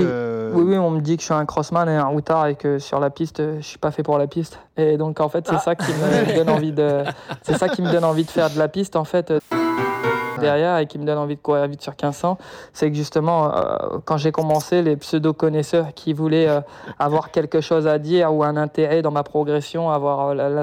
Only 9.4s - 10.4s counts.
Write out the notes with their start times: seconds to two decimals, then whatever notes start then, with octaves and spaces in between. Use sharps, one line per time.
9.51 B2 E4
9.77 B2 G4
10.03 B2 A#4